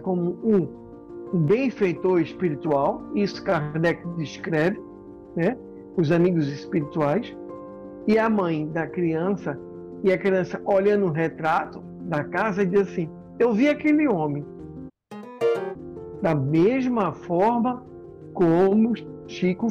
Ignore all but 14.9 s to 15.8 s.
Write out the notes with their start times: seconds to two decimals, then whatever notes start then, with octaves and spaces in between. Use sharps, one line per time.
15.11 G#3
15.23 B3
15.41 F4 A#4 D5 D#5 F5
15.55 D2 F#3 G4